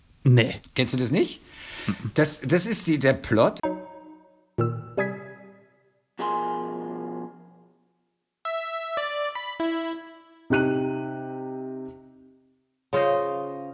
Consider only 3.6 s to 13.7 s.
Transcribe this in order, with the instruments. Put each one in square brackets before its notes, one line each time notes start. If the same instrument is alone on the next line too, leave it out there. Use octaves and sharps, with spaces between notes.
[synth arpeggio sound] F#3 D#4
A#2 D#3 E6
C3 G3 G#5 D#6 G#6 B6
[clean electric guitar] B2 F3 G#4 A#4 G#5 C6
[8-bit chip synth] E5
D5
B5
E4
[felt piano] C3 D#4 G4 F#6 D#7
[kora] C#3 F4 C5 D#5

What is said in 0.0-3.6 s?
Nee. Kennst du das nicht? Das, das ist die, der Plot.